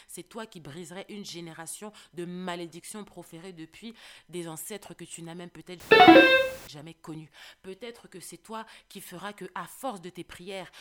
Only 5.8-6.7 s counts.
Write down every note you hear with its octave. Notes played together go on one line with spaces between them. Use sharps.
A4
F#5
E4
C5